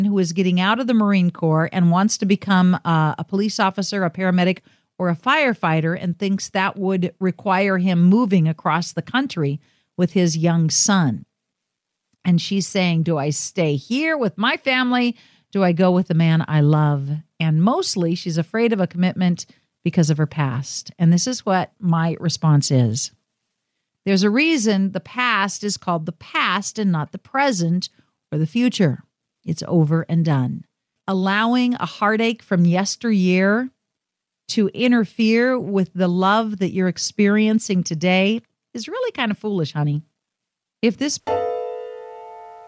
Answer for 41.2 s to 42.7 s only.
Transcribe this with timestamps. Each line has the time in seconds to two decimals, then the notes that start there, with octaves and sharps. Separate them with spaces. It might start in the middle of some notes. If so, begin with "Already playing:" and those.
41.27 A4 B4 D#5 F5 A5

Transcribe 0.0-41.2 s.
who is getting out of the Marine Corps and wants to become uh, a police officer, a paramedic, or a firefighter, and thinks that would require him moving across the country with his young son. And she's saying, Do I stay here with my family? Do I go with the man I love? And mostly she's afraid of a commitment because of her past. And this is what my response is there's a reason the past is called the past and not the present or the future. It's over and done. Allowing a heartache from yesteryear to interfere with the love that you're experiencing today is really kind of foolish, honey. If this